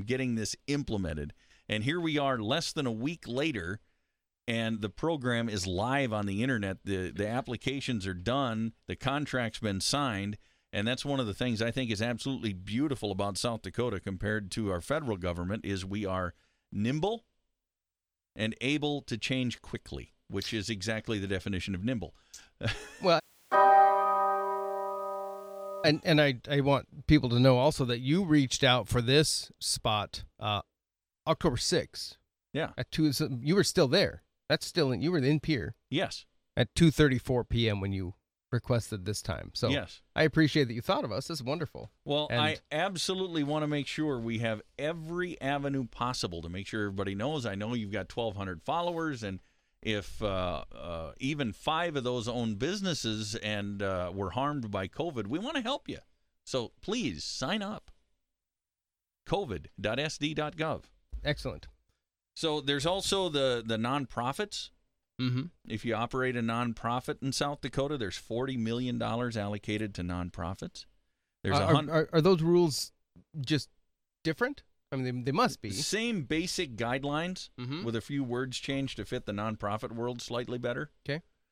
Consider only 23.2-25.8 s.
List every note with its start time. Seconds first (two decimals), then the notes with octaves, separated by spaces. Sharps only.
23.52 G3 D#5 G5 C#6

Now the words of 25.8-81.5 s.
and and I I want people to know also that you reached out for this spot uh, October 6th Yeah. at two. You were still there. That's still in. You were in Pierre Yes. at 2:34 p.m. when you requested this time. So yes. I appreciate that you thought of us. That's wonderful. Well, And- I absolutely want to make sure we have every avenue possible to make sure everybody knows. I know you've got 1,200 followers, and if uh, uh, even five of those own businesses and uh, were harmed by COVID, we want to help you. So please sign up. COVID.sd.gov. Excellent. So there's also the the nonprofits. Mm-hmm. If you operate a nonprofit in South Dakota, there's 40 million dollars allocated to nonprofits. There's a Are, hun- are, are those rules just different? I mean, they, they must be. Same basic guidelines Mhm. with a few words changed to fit the nonprofit world slightly better. Okay.